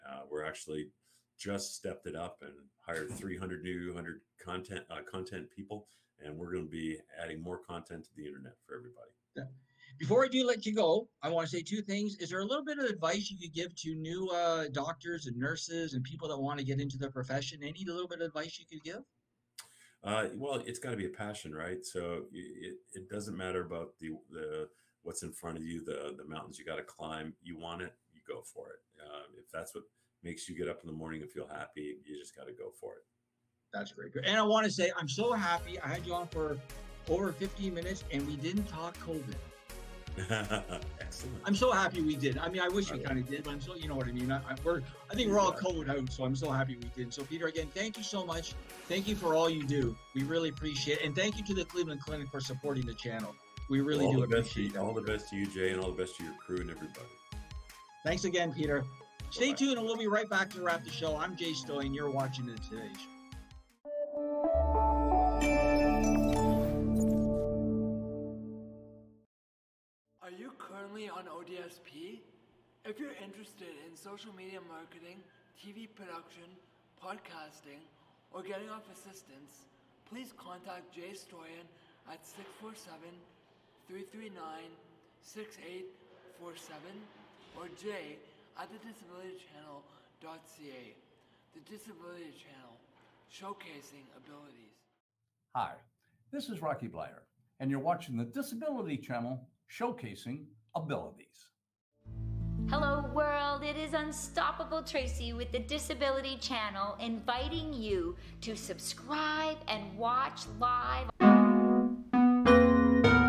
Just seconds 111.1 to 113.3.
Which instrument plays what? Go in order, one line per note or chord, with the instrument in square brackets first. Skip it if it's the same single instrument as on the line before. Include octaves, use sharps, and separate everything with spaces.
[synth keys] G#3 A#3 B3 F#4
B3
E2 A#3 C4 B4 C6 A#6
D#2 A2 B3 A#4 F#5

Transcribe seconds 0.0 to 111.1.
Uh, we're actually just stepped it up and hired 300 new 100 content uh, content people, and we're going to be adding more content to the internet for everybody. Before I do let you go, I want to say two things. Is there a little bit of advice you could give to new uh, doctors and nurses and people that want to get into the profession? Any little bit of advice you could give? Uh, well, it's got to be a passion, right? So it, it doesn't matter about the the what's in front of you, the the mountains you got to climb. You want it, you go for it. Uh, if that's what makes you get up in the morning and feel happy, you just got to go for it. That's great. And I want to say I'm so happy. I had you on for over 15 minutes and we didn't talk COVID. Excellent. I'm so happy we did. I mean, I wish we kind of did, but I'm so you know what I mean. I, I, we're I think we're all COVID out, so I'm so happy we did. So Peter, again, thank you so much. Thank you for all you do. We really appreciate it, and thank you to the Cleveland Clinic for supporting the channel. We really all do appreciate you, all the best to you, Jay, and all the best to your crew and everybody. Thanks again, Peter. Stay tuned, and we'll be right back to wrap the show. I'm Jay Stoy, and you're watching the Today Show. Are you currently on ODSP? If you're interested in social media marketing, TV production, podcasting, or getting off assistance, please contact Jay Stoyan at 647 339 6847 or Jay at thedisabilitychannel.ca. The Disability Channel, showcasing abilities. Hi, this is Rocky Bleier, and you're watching the Disability Channel showcasing abilities. Hello, world. It is Unstoppable Tracy with the Disability Channel inviting you to subscribe and watch live